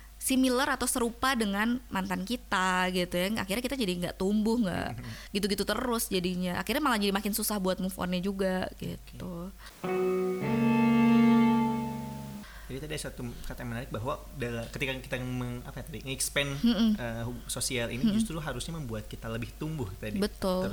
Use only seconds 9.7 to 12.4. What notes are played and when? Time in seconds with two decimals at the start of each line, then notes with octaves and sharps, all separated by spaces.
9.84 F#3 B3 F#4
10.41 C#2 A#3 A4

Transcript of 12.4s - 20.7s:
Jadi tadi ada satu kata yang menarik bahwa dalam, ketika kita meng, apa ya tadi nge-expand uh, hub- sosial ini justru harusnya membuat kita lebih tumbuh tadi. Betul.